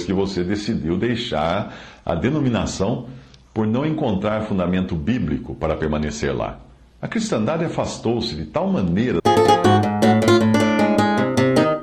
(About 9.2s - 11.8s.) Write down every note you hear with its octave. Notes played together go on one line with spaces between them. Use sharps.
F3 G#4
A4
F3 G#4
G#2 F#4
G#2
A2 F#4
A2
F4
A2
D4
A2
G#3
G#3
C3
C3
D#3 D#4